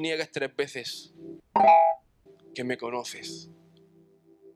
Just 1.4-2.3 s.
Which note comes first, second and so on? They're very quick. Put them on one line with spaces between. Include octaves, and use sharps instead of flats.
A#5 G5 E5 G#5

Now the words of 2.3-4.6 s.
que me conoces.